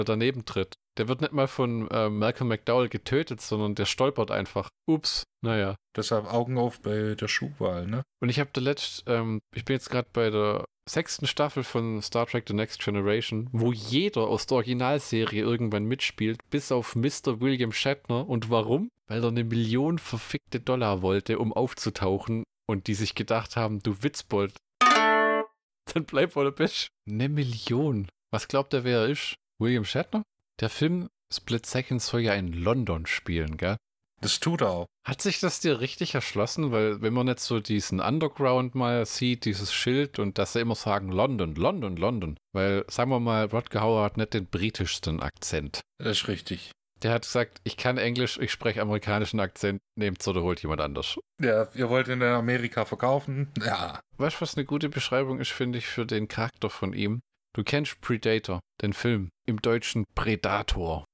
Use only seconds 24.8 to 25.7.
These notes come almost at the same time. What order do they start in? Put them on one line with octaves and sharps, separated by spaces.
B3 F#4 D4 A3